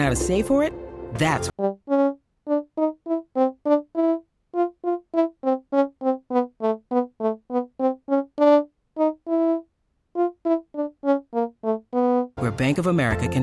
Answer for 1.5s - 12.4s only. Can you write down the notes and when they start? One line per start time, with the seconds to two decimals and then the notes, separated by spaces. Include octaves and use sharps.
1.59 G3
1.89 C#4
2.48 D4
2.78 D#4
3.07 E4
3.37 C4
3.66 D4
3.95 E4
4.55 F4
4.85 F4
5.14 E4
5.44 C4
5.73 C#4
6.03 C4
6.32 B3
6.62 A3
6.91 B3
7.21 A3
7.51 B3
7.80 C4
8.09 C#4
8.39 D4
8.98 D#4
9.28 E4
10.16 F4
10.46 E4
10.75 D4
11.05 C#4
11.34 A#3
11.64 A3
11.94 B3